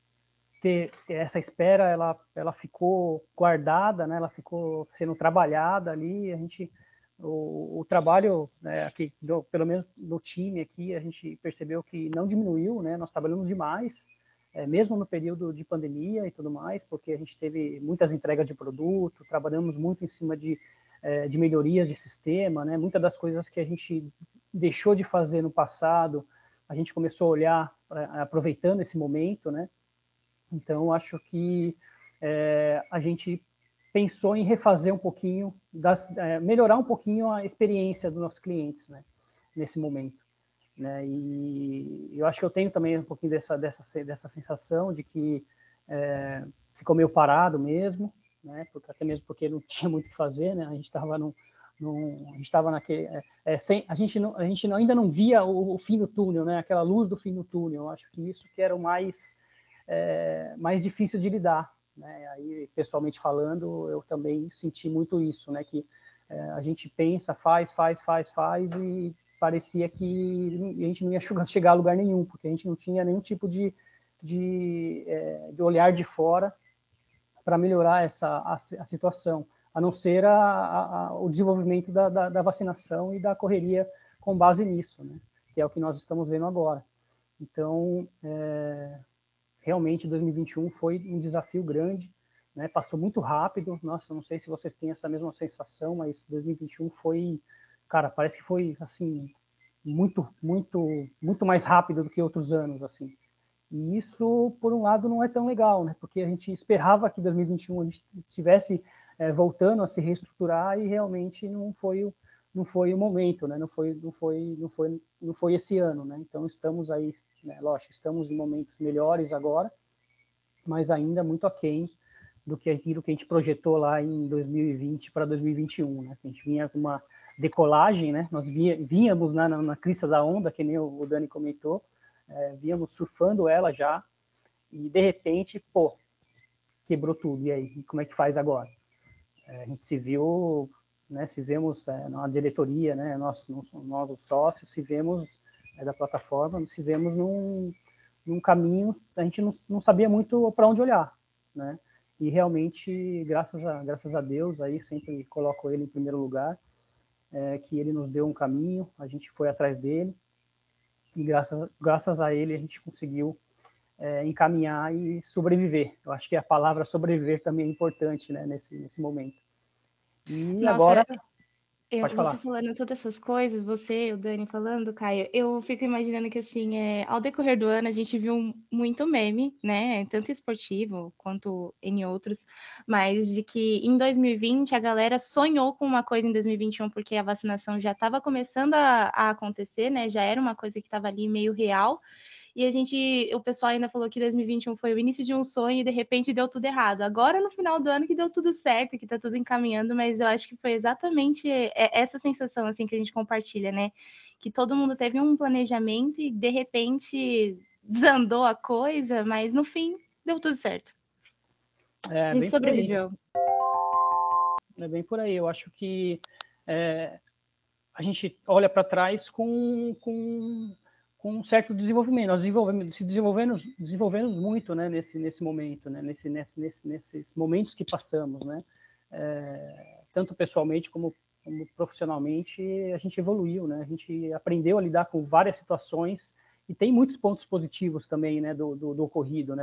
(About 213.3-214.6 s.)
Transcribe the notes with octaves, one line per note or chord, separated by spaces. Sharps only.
G4 C5 F5
G5
C6
A5
C6
A5
C6